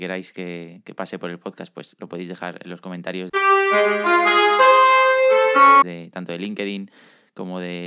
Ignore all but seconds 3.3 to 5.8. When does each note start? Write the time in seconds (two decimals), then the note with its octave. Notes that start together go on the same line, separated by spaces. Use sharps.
3.34 G4
3.72 G#3
4.04 F4
4.26 G#4
4.59 C5
5.30 A4
5.55 C#4